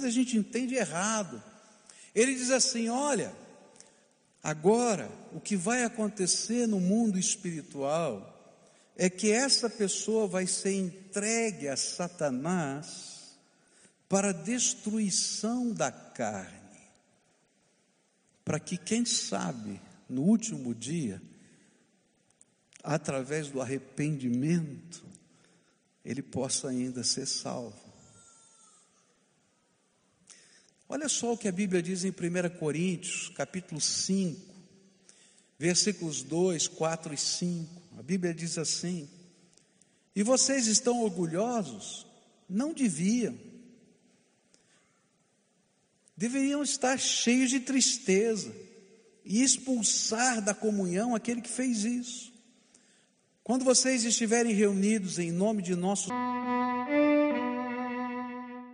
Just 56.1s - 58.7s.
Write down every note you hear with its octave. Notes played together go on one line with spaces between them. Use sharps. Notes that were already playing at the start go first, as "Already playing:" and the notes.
Already playing: B3
B3
D4
B3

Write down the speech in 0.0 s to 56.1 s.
a gente entende errado. Ele diz assim: olha, agora o que vai acontecer no mundo espiritual é que essa pessoa vai ser entregue a Satanás para destruição da carne, para que, quem sabe, no último dia, através do arrependimento, ele possa ainda ser salvo. Olha só o que a Bíblia diz em 1 Coríntios, capítulo 5, versículos 2, 4 e 5. A Bíblia diz assim: E vocês estão orgulhosos? Não deviam. Deveriam estar cheios de tristeza e expulsar da comunhão aquele que fez isso. Quando vocês estiverem reunidos em nome de nosso